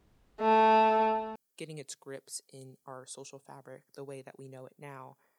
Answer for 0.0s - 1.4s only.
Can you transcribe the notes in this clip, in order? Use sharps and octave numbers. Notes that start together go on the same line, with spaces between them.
A3